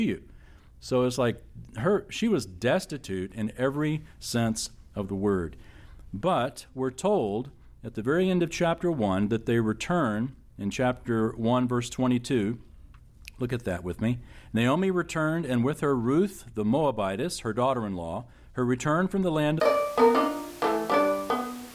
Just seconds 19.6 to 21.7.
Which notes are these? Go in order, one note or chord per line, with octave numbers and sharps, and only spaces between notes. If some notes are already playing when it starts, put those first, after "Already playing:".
D5 D#5
B3 A#4
D4 D#4 F4
E3 A3
G3 D4 D5
B3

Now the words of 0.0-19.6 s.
you. So it's like her she was destitute in every sense of the word. But we're told at the very end of chapter 1 that they return in chapter 1 verse 22. Look at that with me. Naomi returned and with her Ruth the Moabitess, her daughter-in-law, her return from the land